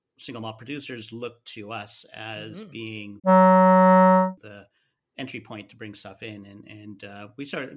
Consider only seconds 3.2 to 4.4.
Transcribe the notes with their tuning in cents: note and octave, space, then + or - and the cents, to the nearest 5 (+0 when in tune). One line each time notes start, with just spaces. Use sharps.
F#3 +10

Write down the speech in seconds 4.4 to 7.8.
the entry point to bring stuff in, and and uh, we started.